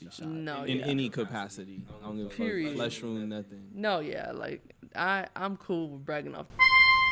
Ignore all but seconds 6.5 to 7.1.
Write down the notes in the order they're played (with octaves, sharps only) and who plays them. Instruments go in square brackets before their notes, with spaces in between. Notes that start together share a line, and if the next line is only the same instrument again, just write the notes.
[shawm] C6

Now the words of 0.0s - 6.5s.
be shot. No, in yeah. any capacity. I don't give a fuck. Period. Flesh wound, nothing. No, yeah, like I I'm cool with bragging off